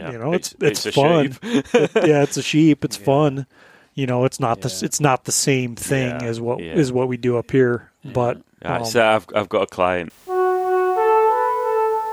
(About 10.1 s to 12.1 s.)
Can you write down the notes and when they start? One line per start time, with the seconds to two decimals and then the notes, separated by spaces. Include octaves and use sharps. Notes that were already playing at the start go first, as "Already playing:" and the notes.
10.29 F#4
10.62 F#4
10.96 A4
11.29 B4
11.63 A4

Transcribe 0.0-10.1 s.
Yeah, you know, it's it's- it's, it's fun. It- yeah, it's a sheep. It's Yeah. fun. You know, it's not the it's not the same thing Yeah, as what yeah. is what we do up here. But Yeah, so I've I've got a client